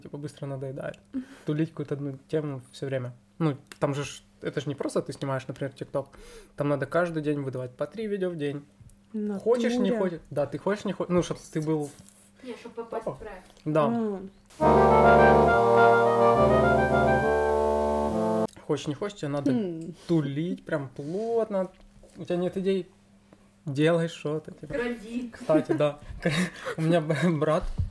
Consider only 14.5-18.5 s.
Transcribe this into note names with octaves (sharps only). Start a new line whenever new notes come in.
D2 D3 G3 A#3 D#4
G4
A4
F5
G5
A#2 G3 A#3 F5
F5
F5
D#5
D5
D2 C3 G3 D5
D#5
F5
G5
F5
G5
D2 D3 A3
A2 F3 A3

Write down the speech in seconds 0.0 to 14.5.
типа быстро надоедает. Тулить какую-то одну тему все время. Ну, там же это же не просто ты снимаешь, например, ТикТок. Там надо каждый день выдавать по три видео в день. В Хочешь, не натуре. хочешь. Да, ты хочешь, не хочешь. Ну, чтобы ты был... Не, чтобы попасть Опа. в проект. Да, М.